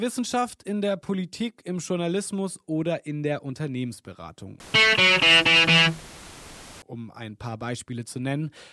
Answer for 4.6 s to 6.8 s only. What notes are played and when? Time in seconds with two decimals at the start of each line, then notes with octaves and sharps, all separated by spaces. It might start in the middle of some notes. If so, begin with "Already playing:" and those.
4.75 A3
4.98 F#3
5.22 E3
5.46 E3
5.69 E3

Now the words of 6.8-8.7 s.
um ein paar Beispiele zu nennen.